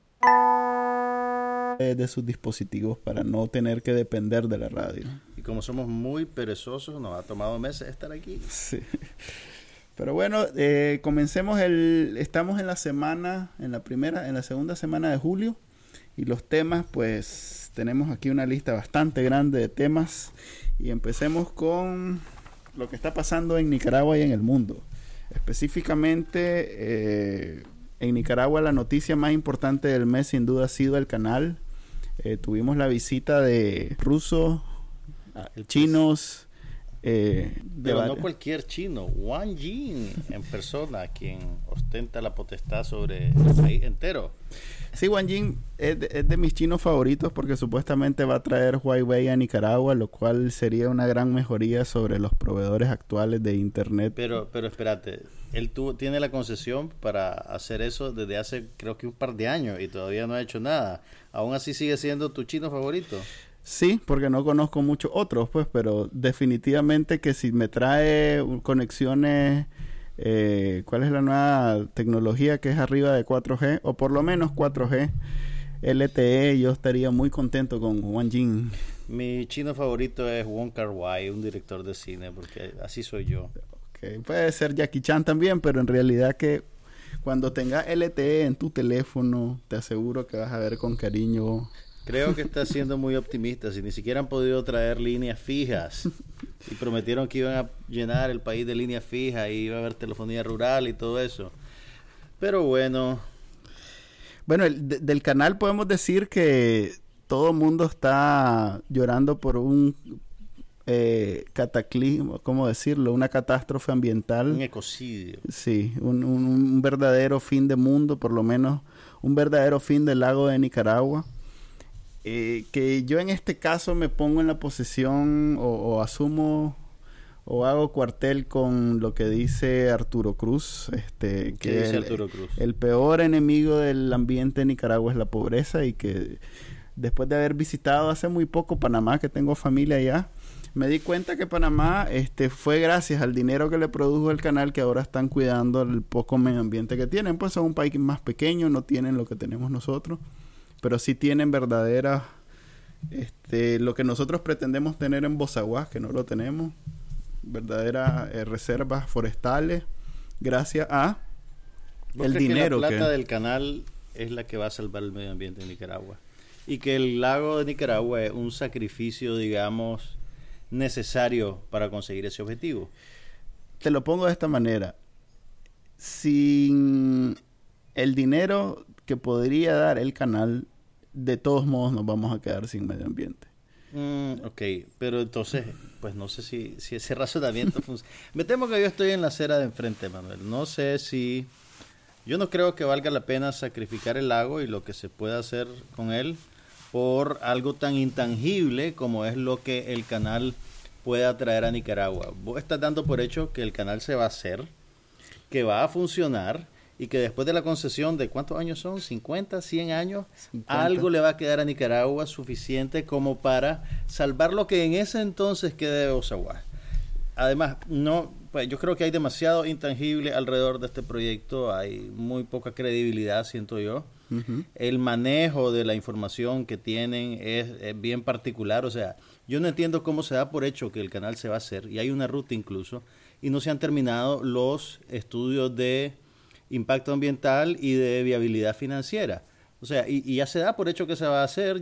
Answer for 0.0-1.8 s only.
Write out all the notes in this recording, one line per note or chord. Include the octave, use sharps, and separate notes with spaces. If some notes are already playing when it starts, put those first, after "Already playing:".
B3 A5 B5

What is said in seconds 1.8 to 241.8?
desde sus dispositivos para no tener que depender de la radio. Y como somos muy perezosos, nos ha tomado meses estar aquí. Sí. Pero bueno, eh, comencemos el, estamos en la semana, en la primera, en la segunda semana de julio y los temas, pues tenemos aquí una lista bastante grande de temas y empecemos con lo que está pasando en Nicaragua y en el mundo. Específicamente, eh, en Nicaragua la noticia más importante del mes sin duda ha sido el canal. Eh, tuvimos la visita de rusos, ah, chinos, eh, Pero no cualquier chino, Wang Jin en persona, quien ostenta la potestad sobre el país entero. Sí, Wang Jin es de, mis chinos favoritos porque supuestamente va a traer Huawei a Nicaragua, lo cual sería una gran mejoría sobre los proveedores actuales de Internet. Pero, pero espérate, él tuvo, tiene la concesión para hacer eso desde hace creo que un par de años y todavía no ha hecho nada. Aún así sigue siendo tu chino favorito. Sí, porque no conozco muchos otros, pues, pero definitivamente que si me trae conexiones, eh, ¿cuál es la nueva tecnología que es arriba de 4G? O por lo menos 4G, LTE, yo estaría muy contento con Wang Jin. Mi chino favorito es Wong Kar Wai, un director de cine, porque así soy yo. Okay. Puede ser Jackie Chan también, pero en realidad que cuando tengas LTE en tu teléfono, te aseguro que vas a ver con cariño Creo que está siendo muy optimista. Si ni siquiera han podido traer líneas fijas y prometieron que iban a llenar el país de líneas fijas y iba a haber telefonía rural y todo eso. Pero bueno. Bueno, del canal podemos decir que todo el mundo está llorando por un eh, cataclismo, ¿cómo decirlo? Una catástrofe ambiental. Un ecocidio. Sí, un, un verdadero fin de mundo, por lo menos un verdadero fin del lago de Nicaragua. Eh, que yo en este caso me pongo en la posición o, asumo o hago cuartel con lo que dice Arturo Cruz, este, que dice Arturo Cruz? el peor enemigo del ambiente en Nicaragua es la pobreza y que después de haber visitado hace muy poco Panamá, que tengo familia allá, me di cuenta que Panamá este, fue gracias al dinero que le produjo el canal que ahora están cuidando el poco medio ambiente que tienen. Pues son un país más pequeño, no tienen lo que tenemos nosotros pero sí tienen verdaderas, este, lo que nosotros pretendemos tener en Bozaguas, que no lo tenemos, verdaderas eh, reservas forestales, gracias a el dinero que la plata del canal es la que va a salvar el medio ambiente en Nicaragua y que el lago de Nicaragua es un sacrificio, digamos, necesario para conseguir ese objetivo. Te lo pongo de esta manera. Sin el dinero que podría dar el canal de todos modos nos vamos a quedar sin medio ambiente. Mm, ok, pero entonces, pues no sé si, si ese razonamiento funciona. Me temo que yo estoy en la acera de enfrente, Manuel. No sé si... Yo no creo que valga la pena sacrificar el lago y lo que se pueda hacer con él por algo tan intangible como es lo que el canal pueda traer a Nicaragua. Vos estás dando por hecho que el canal se va a hacer, que va a funcionar y que después de la concesión de cuántos años son, 50, 100 años, algo le va a quedar a Nicaragua suficiente como para salvar lo que en ese entonces quede de Osawa. Además, no, pues yo creo que hay demasiado intangible alrededor de este proyecto, hay muy poca credibilidad, siento yo. El manejo de la información que tienen es, es, bien particular, o sea, yo no entiendo cómo se da por hecho que el canal se va a hacer, y hay una ruta incluso, y no se han terminado los estudios de impacto ambiental y de viabilidad financiera. O sea, y, ya se da por hecho que se va a hacer,